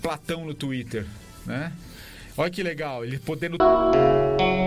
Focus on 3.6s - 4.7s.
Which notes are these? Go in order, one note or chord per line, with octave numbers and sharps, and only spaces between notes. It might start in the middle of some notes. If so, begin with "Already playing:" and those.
Already playing: A#3 E4 F#4
C#3
F#3